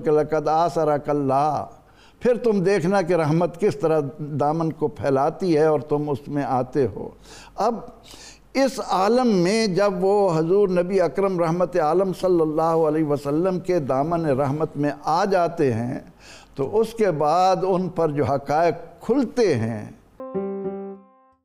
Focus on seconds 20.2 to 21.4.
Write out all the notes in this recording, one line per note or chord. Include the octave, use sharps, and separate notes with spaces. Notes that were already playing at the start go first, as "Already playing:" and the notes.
Already playing: C4
G3
G3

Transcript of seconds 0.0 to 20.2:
کہ لقد آسرک اللہ۔ پھر تم دیکھنا کہ رحمت کس طرح دامن کو پھیلاتی ہے اور تم اس میں آتے ہو۔ اب اس عالم میں جب وہ حضور نبی اکرم رحمت عالم صلی اللہ علیہ وسلم کے دامن رحمت میں آ جاتے ہیں، تو اس کے بعد ان پر جو حقائق کھلتے ہیں،